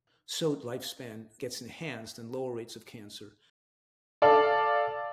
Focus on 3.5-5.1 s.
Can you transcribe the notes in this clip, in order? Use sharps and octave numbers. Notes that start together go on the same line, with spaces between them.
A4 D5 F5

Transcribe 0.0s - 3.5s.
so lifespan gets enhanced and lower rates of cancer